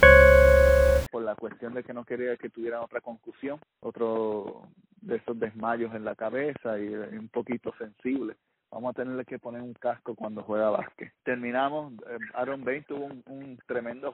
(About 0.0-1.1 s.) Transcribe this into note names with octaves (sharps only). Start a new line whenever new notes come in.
C#2 C5 C#5 F#6 G#6 C#7